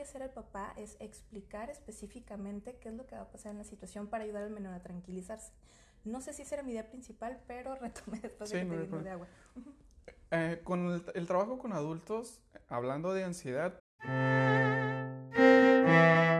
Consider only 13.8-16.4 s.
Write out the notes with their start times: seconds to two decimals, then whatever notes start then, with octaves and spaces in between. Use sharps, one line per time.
14.04 C3 A4
15.34 C4 A#4
15.85 E3 E4